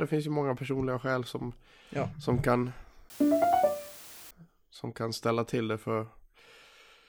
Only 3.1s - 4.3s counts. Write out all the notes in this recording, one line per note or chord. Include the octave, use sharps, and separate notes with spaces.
D4
E5
F5
F#5
D5